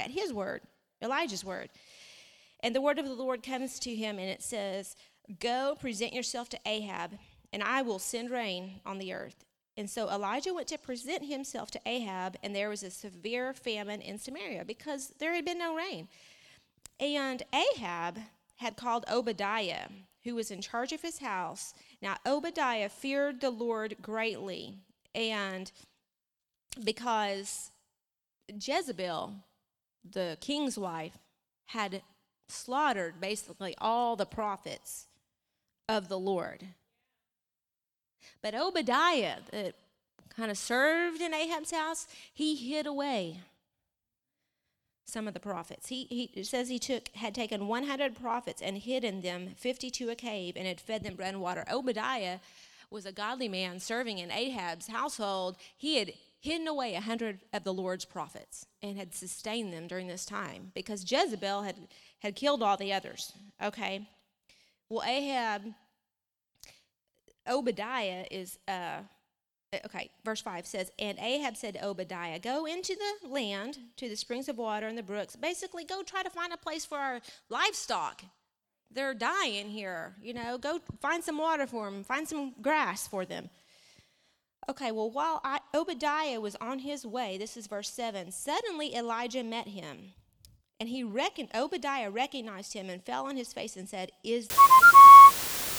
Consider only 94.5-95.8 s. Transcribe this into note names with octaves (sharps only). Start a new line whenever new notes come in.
C#6
C6
F6
C#6